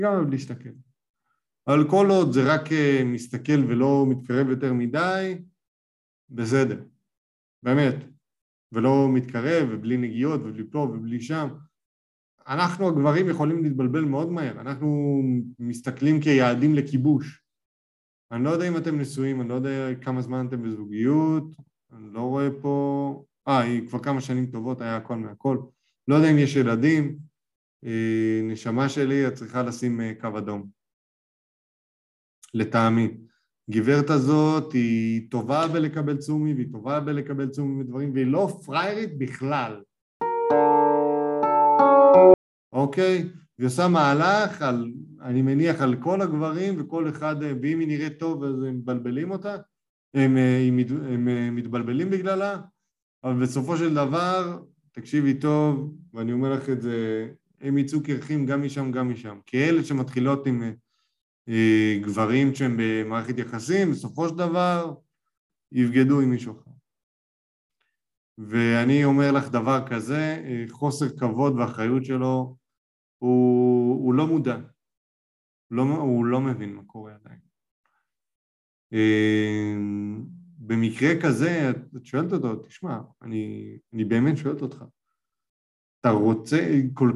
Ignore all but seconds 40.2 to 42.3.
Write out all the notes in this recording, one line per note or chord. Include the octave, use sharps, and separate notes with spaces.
A#4
D3
A4
C#4
F#3